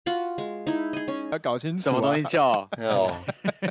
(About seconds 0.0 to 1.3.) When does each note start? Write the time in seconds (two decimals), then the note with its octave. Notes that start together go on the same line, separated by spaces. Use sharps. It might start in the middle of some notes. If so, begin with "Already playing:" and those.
0.06 F4 F#4 B5
0.38 G#3
0.67 D#4 E4
0.93 G#4 D#5
1.08 C#4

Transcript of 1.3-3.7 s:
要搞清楚什么东西翘？哦，